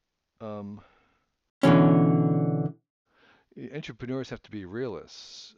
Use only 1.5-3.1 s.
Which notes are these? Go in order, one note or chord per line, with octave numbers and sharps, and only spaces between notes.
B2 D3 E3 C#4